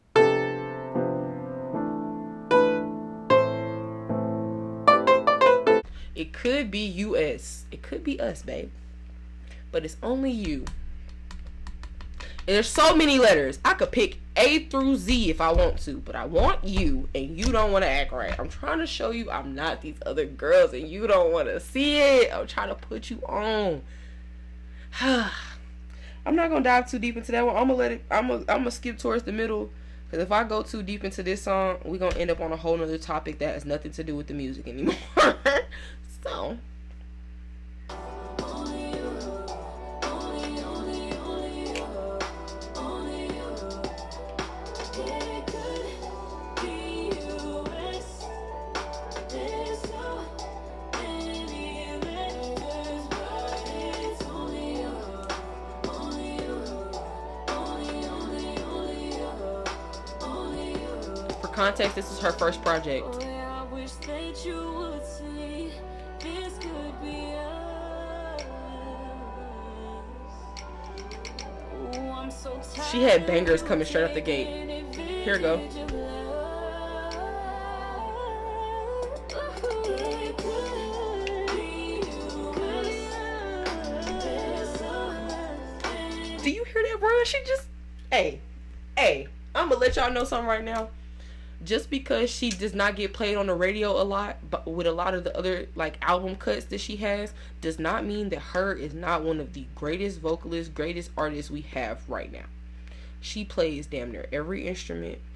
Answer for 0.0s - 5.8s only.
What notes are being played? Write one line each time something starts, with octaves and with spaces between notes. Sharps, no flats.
C3 F3 B3 D4 G4 A4
C3 F3 B3 D4 G4
E3 A3 D4
E3 A3 D4 B4
A2 E3 A3 C4 C5
A2 E3 A3 C4
A3 C4 E4 G4 B4 D5
C5
D5
C5
B4
A3 C4 E4 G4 A4 B4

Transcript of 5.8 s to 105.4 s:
it could be us. It could be us, babe. But it's only you. There's so many letters. I could pick A through Z if I want to, but I want you, and you don't want to act right. I'm trying to show you I'm not these other girls, and you don't want to see it. I'm trying to put you on. I'm not gonna dive too deep into that one. I'm gonna let it. I'm gonna. I'm gonna skip towards the middle. Because if I go too deep into this song, we're going to end up on a whole nother topic that has nothing to do with the music anymore. so, context, this is her first project. Oh yeah, I wish that you would see this could be us. Ooh, I'm so She had bangers coming straight out the gate. Here we go. advantage of love. It could be us. There's so much Do you hear that bro? She just, hey, hey, I'm gonna let y'all know something right now. Just because she does not get played on the radio a lot, but with a lot of the other like album cuts that she has, does not mean that her is not one of the greatest vocalists, greatest artists we have right now. She plays damn near every instrument.